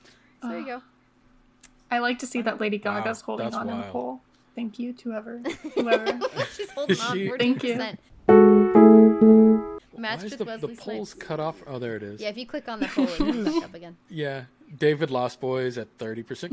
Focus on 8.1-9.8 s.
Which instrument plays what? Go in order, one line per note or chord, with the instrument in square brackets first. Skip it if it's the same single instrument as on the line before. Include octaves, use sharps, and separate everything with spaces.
[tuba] G#3 [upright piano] F#4 A4
[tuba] A3 [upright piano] E4 G#4
[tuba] A3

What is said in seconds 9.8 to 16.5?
Why is with the, Wesley the polls Snipes. cut off? Oh, there it is. Yeah, if you click on the poll, it comes up again. Yeah, David Lost Boys at thirty percent.